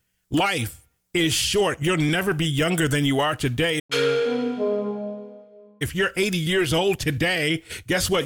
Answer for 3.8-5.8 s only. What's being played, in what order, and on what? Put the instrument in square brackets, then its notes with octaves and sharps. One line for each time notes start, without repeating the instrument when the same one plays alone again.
[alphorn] C#3 [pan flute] A#4
[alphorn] B3
G#3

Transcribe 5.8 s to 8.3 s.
If you're 80 years old today, guess what?